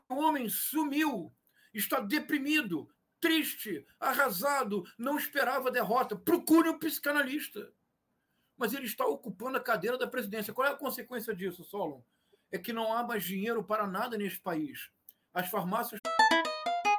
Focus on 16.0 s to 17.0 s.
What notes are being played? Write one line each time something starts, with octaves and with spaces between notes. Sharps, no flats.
E5
A5
E4
D#5
F5
G#4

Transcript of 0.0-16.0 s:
homem sumiu, está deprimido, triste, arrasado, não esperava derrota. Procure um psicanalista. Mas ele está ocupando a cadeira da presidência. Qual é a consequência disso, Solon? É que não há mais dinheiro para nada neste país. As farmácias